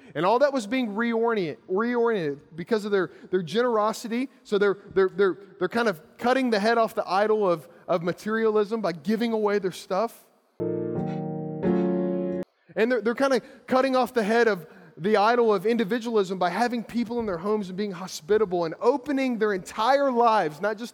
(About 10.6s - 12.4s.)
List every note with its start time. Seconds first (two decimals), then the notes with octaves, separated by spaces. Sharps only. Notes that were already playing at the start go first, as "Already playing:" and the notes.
Already playing: A#2 F3 A#3 D#4 A4
10.95 D#3 F#3 A#3
11.63 F#3 A3 C#4 F4